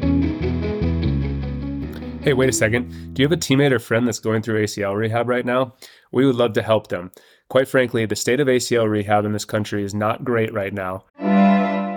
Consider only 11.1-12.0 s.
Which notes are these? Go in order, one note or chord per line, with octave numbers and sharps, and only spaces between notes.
G3 D4 F4 B4 E5